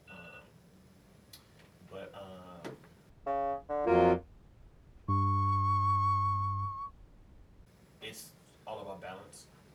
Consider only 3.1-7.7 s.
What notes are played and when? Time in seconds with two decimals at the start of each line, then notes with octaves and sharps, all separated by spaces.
3.26 C#3
3.69 D3
3.86 F2 F#3 A#3 F4
5.09 G2 C#6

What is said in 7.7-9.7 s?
it's all about balance.